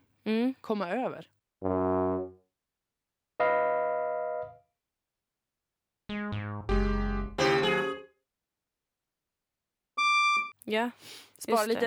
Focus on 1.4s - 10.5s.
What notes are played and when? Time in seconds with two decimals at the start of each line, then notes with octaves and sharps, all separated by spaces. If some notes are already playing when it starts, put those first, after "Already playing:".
1.63 F#2
3.40 B4 D#5 F5 B5
6.09 G#3
6.32 G#2
6.69 F#1 G#3 G4
7.38 D#2 C#3 E4 G4 C5
7.63 F#3 G#4
9.98 D6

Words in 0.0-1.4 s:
Mm. komma över.